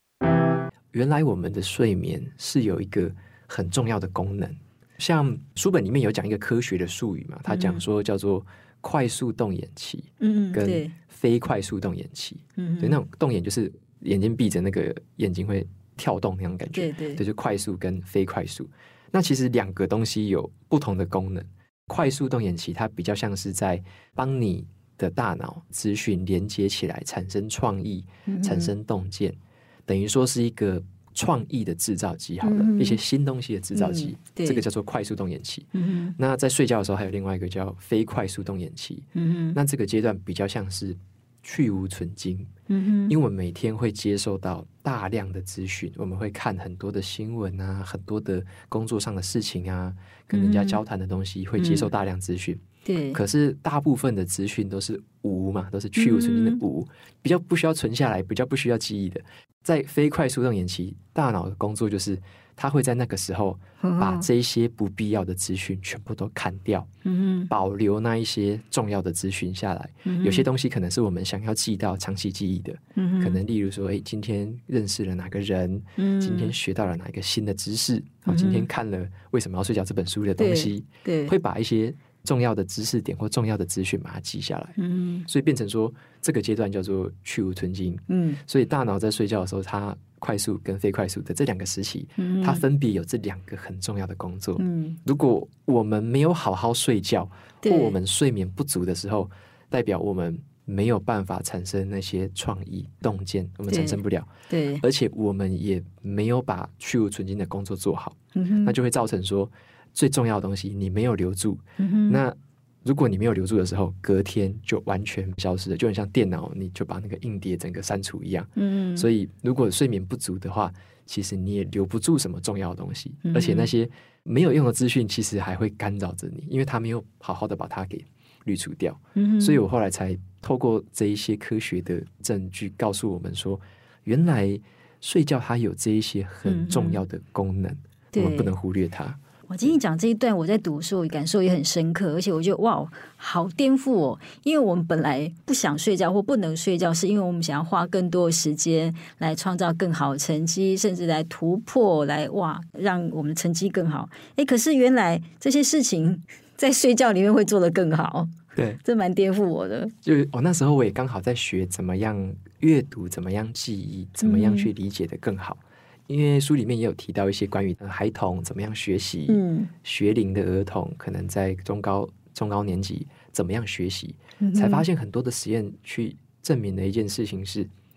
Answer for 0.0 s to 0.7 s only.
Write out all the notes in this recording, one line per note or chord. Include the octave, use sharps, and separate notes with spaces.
C3 E3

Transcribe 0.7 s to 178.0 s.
原来我们的睡眠是有一个很重要的功能。像书本里面有讲一个科学的术语嘛，他讲说叫做快速动眼期，嗯，跟非快速动眼期，嗯，对，那种动眼就是眼睛闭着，那个眼睛会跳动那种感觉，对对，就是快速跟非快速。那其实两个东西有不同的功能。快速动眼期它比较像是在帮你。的大脑资讯连接起来，产生创意，产生洞见，嗯、等于说是一个创意的制造机。好了，嗯、一些新东西的制造机，嗯、这个叫做快速动眼期。嗯、那在睡觉的时候，还有另外一个叫非快速动眼期。嗯、那这个阶段比较像是去无存精。嗯哼，因为我们每天会接受到大量的资讯，我们会看很多的新闻啊，很多的工作上的事情啊，跟人家交谈的东西，会接受大量资讯。对，可是大部分的资讯都是无嘛，都是去无存菁的无，比较不需要存下来，比较不需要记忆的。在非快速动眼期，大脑的工作就是，它会在那个时候把这些不必要的资讯全部都砍掉，嗯，保留那一些重要的资讯下来。有些东西可能是我们想要记到长期记忆的，可能例如说，哎，今天认识了哪个人，今天学到了哪一个新的知识，然后今天看了为什么要睡觉这本书的东西，对，会把一些。重要的知识点或重要的资讯，把它记下来。嗯，所以变成说，这个阶段叫做去无存精。嗯，所以大脑在睡觉的时候，它快速跟非快速的这两个时期，嗯，它分别有这两个很重要的工作。嗯，如果我们没有好好睡觉，或我们睡眠不足的时候，代表我们没有办法产生那些创意洞见，我们产生不了。对，而且我们也没有把去无存精的工作做好。嗯，那就会造成说。最重要的东西你没有留住，嗯、那如果你没有留住的时候，隔天就完全消失了，就很像电脑，你就把那个硬碟整个删除一样。嗯，所以如果睡眠不足的话，其实你也留不住什么重要的东西，嗯、而且那些没有用的资讯，其实还会干扰着你，因为他没有好好的把它给滤除掉。嗯，所以我后来才透过这一些科学的证据，告诉我们说，原来睡觉它有这一些很重要的功能，嗯、我们不能忽略它。我今天讲这一段，我在读的时候感受也很深刻，而且我觉得哇，好颠覆哦！因为我们本来不想睡觉或不能睡觉，是因为我们想要花更多的时间来创造更好的成绩，甚至来突破，来哇，让我们的成绩更好。诶，可是原来这些事情在睡觉里面会做得更好，对，这蛮颠覆我的。就我那时候我也刚好在学怎么样阅读，怎么样记忆，怎么样去理解得更好。嗯因为书里面也有提到一些关于孩童怎么样学习，嗯，学龄的儿童可能在中高中高年级怎么样学习，嗯、才发现很多的实验去证明的一件事情是，